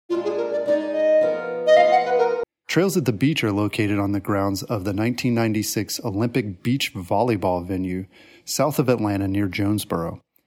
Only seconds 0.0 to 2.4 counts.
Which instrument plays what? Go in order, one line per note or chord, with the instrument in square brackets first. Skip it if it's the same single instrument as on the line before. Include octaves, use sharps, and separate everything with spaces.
[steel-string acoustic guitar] A#2 G#3 D4 [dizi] F4
[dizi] G#4
A#4
D5
[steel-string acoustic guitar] G#3 D#4 G#4 [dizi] D5
[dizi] D#5
[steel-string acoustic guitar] F3 B3 F4 A#4
[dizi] D#5
[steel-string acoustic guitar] F3 B3 F4 G#4 [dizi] F5
[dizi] F#5
B4
A#4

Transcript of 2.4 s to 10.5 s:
Trails at the beach are located on the grounds of the 1996 Olympic beach volleyball venue south of Atlanta near Jonesboro.